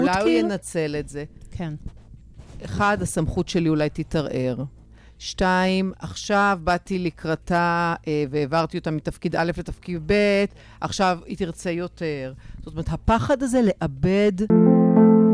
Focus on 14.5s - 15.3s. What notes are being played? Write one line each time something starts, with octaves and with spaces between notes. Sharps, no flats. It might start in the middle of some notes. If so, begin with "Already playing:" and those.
Already playing: F3 A3
C4
A3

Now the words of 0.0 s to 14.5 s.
אולי הוא ינצל את זה. כן. אחד, הסמכות שלי אולי תתערער. שתיים, עכשיו באתי לקראתה אה, והעברתי אותה מתפקיד א' לתפקיד ב', עכשיו היא תרצה יותר. זאת אומרת, הפחד הזה לאבד